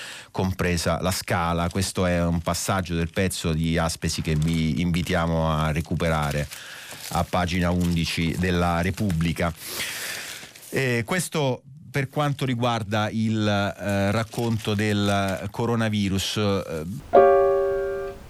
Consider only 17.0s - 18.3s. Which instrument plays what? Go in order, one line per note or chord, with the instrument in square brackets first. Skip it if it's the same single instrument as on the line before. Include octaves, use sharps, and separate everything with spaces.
[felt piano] G4 C#5 F5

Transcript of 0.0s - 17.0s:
compresa la scala. Questo è un passaggio del pezzo di Aspesi che vi invitiamo a recuperare a pagina 11 della Repubblica. Eh, questo per quanto riguarda il eh, racconto del coronavirus, eh,